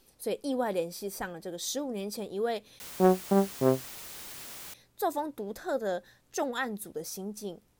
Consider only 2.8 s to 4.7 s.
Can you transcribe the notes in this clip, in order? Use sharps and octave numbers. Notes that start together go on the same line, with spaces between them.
F#3
G3
C3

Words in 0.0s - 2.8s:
所以意外联系上了这个十五年前一位